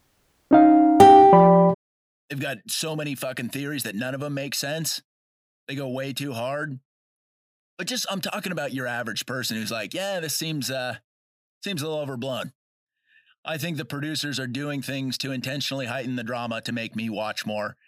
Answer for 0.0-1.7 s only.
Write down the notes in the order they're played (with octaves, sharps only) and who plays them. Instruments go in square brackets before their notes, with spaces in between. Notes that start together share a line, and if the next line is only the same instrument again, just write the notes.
[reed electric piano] C#4 D#4 F5
[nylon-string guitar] G4
[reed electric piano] F3 D5 B5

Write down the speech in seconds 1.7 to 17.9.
they've got so many fucking theories that none of them make sense. They go way too hard. But just I'm talking about your average person who's like, yeah, this seems uh seems a little overblown. I think the producers are doing things to intentionally heighten the drama to make me watch more